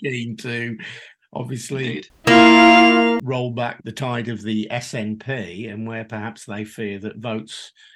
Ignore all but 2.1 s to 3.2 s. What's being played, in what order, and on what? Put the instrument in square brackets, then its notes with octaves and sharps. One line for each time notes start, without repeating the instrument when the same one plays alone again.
[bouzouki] A#3 [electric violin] E4 [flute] F4 [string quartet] F5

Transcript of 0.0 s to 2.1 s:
keen to obviously Indeed.